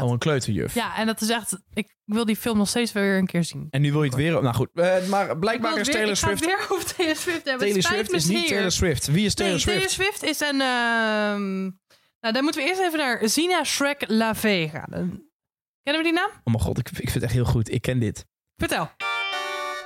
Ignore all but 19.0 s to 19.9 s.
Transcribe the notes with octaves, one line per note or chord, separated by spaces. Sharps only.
G4 A#4 D5 F5 D6
D4 F#4 D5 F#5 A#6